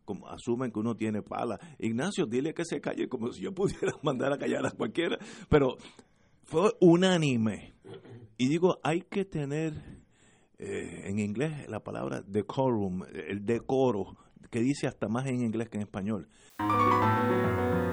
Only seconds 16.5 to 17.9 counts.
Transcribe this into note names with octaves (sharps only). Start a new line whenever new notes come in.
G#2
D6
B3
C#6
F#3 B5
A2 A5
B3
F#3
F#2
B3
F3